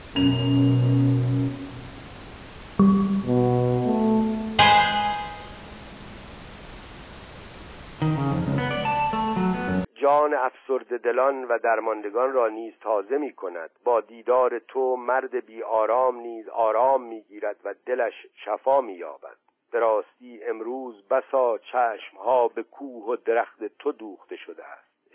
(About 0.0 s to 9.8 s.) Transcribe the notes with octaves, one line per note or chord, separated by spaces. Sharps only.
F#2 B2 F7
G3
B2
A3
G#3 G#4 B4 C5
D#3
C#3
F2
C#2
B3
D5
A5
A3
F#3
B3
F#2